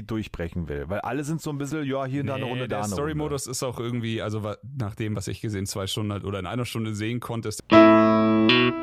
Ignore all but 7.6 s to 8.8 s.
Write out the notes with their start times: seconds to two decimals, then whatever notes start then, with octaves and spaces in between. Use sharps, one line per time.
7.72 A2 E4
8.49 B2